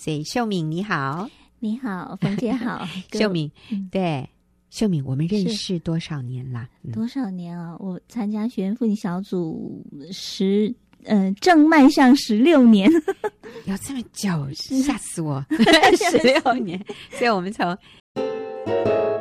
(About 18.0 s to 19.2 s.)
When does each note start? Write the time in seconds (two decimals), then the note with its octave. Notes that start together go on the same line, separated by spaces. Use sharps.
18.16 C4 G4 A4 B4 C5
18.66 E4 F#4 A#4 C5 C#5
18.85 G#4 A4 C5 C#5 D#5 E5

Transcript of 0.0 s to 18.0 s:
所以，秀敏你好，你好，冯姐好， 秀敏，嗯、对，秀敏，我们认识多少年了？多少年啊？我参加学员妇女小组十。呃，正迈向十六年，有这么久，吓死我！十六年，所以我们从